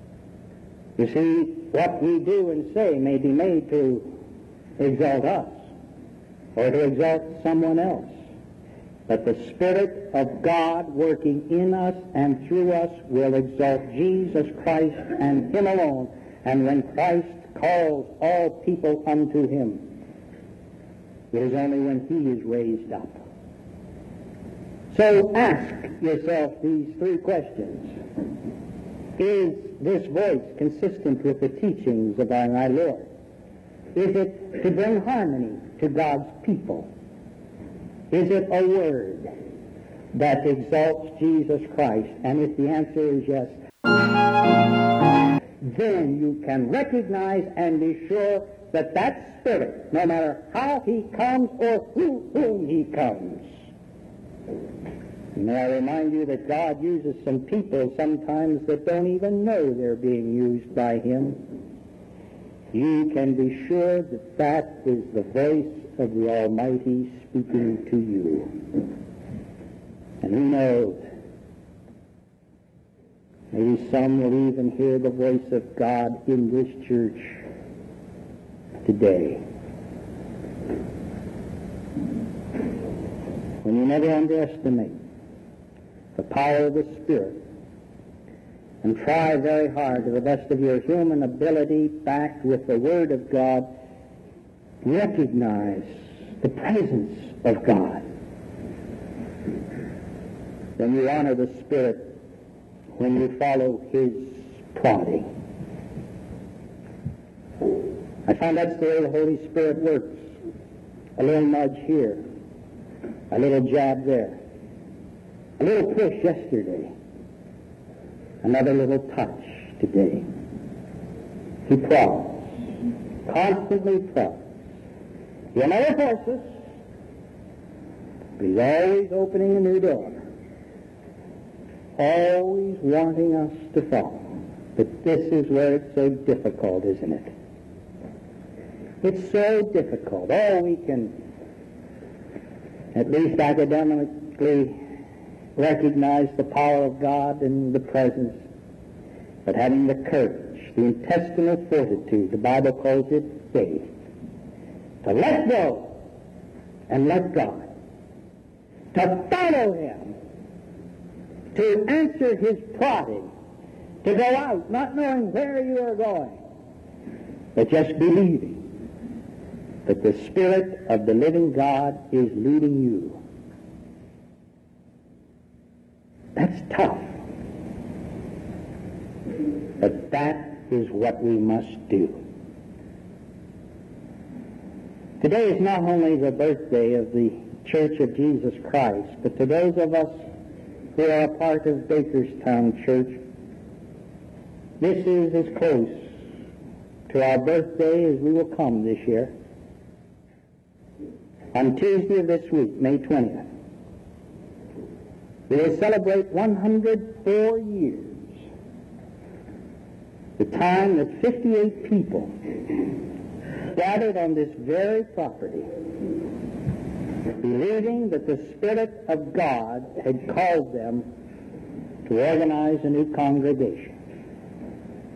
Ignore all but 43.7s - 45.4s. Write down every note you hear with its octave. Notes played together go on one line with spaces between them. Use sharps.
A#2 F3 G#3 F6
G#5
G#5
A#2 F3 G#3 F5
F5
D#3 C#4 F4 G#5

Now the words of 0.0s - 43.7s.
You see, what we do and say may be made to exalt us or to exalt someone else. But the Spirit of God working in us and through us will exalt Jesus Christ and Him alone. And when Christ calls all people unto Him, it is only when he is raised up. So ask yourself these three questions. Is this voice consistent with the teachings of our, Lord? Is it to bring harmony to God's people? Is it a word that exalts Jesus Christ? And if the answer is yes,